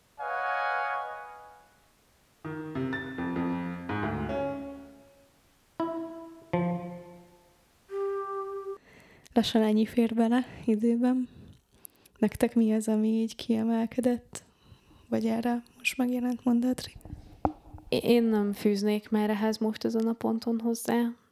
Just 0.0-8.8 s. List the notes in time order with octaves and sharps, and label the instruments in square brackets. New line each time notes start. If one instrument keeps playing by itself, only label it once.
[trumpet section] B4 C#5 D#5 F5 F#5 G#5
[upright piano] D#3
C3
A6
F2
F2
G#2
D2
C#4
[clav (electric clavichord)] E4
F3
[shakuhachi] G4